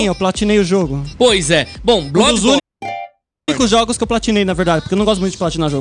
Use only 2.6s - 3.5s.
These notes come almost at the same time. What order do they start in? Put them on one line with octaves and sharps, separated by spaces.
G5 F5 D5